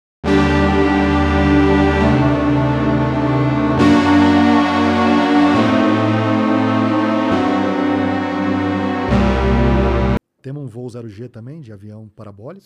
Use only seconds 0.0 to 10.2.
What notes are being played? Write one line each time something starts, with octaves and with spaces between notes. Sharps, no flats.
D#2 D3 G3 D4 G4
D2 C3 D#3 A3 D4
F#2 F#3 A#3 D4 F#4
A2 A3 C4 D#4
G2 F#3 C4 F#4
C2 A#2 G3